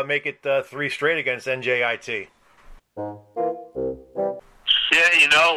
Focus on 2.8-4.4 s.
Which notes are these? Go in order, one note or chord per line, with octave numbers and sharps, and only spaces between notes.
G#2
E3 A#3 F4
C2
C3 E3 G3